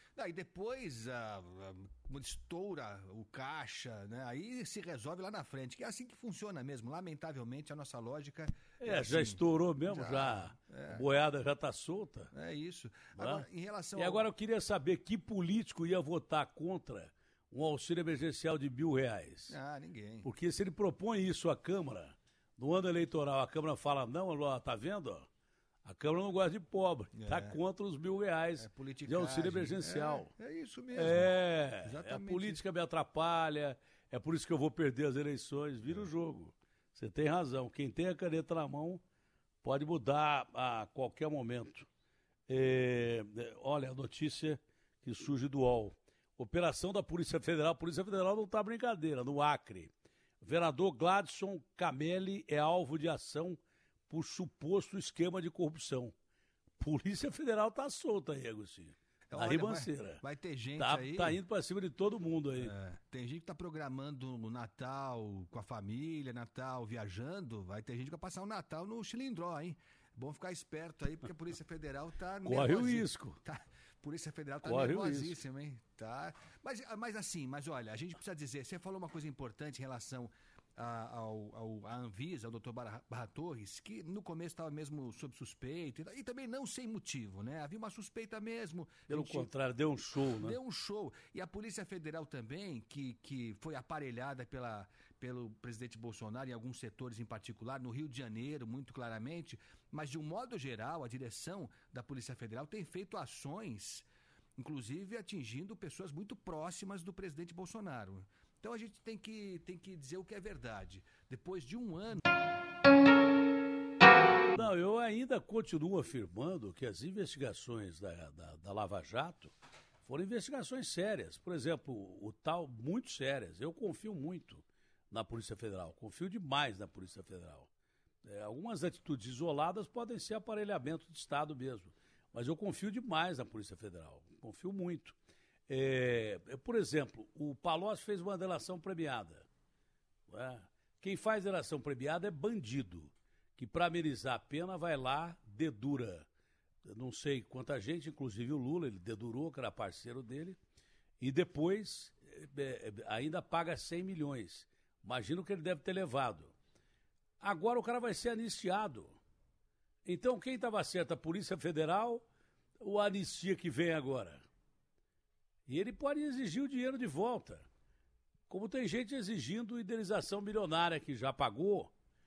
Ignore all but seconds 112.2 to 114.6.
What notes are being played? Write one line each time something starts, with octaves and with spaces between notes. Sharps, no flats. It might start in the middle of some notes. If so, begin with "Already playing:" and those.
F4
C#4
A4 A#4
A#3 C4 F#4 G4 A4 B4